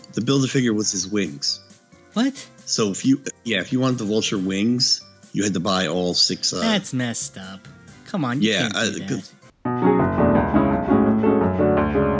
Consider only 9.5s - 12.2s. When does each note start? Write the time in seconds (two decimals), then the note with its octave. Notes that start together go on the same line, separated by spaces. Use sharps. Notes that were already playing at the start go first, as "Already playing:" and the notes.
9.65 B2
9.82 F#3 C#4 G#4
9.99 F#1
10.18 E2 B2 A3 D4
10.35 C#2
10.54 C#3 G#3 C#4 E4
10.71 B1
10.88 A2 G#3 C#4 F#4
11.06 A2
11.23 G#3 C#4 F#4 A4
11.41 F#2
11.58 D3 A3 D4 F#4
11.77 D2
11.94 C#3 G#3 D4